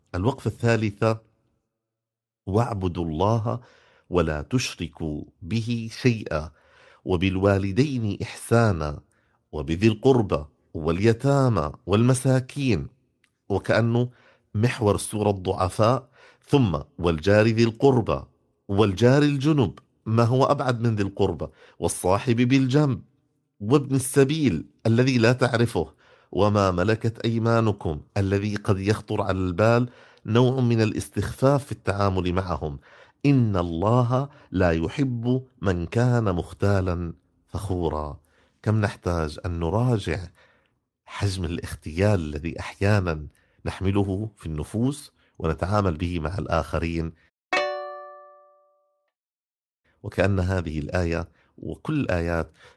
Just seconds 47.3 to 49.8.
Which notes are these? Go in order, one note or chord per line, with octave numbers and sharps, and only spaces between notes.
F#4 D5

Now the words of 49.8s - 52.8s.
وكأن هذه الآية وكل الآيات